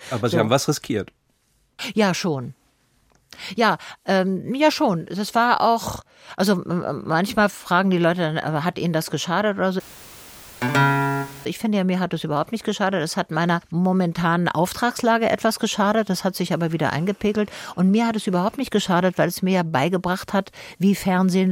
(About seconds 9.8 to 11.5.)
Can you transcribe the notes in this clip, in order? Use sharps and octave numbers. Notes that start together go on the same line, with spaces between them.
B2
D3
C#3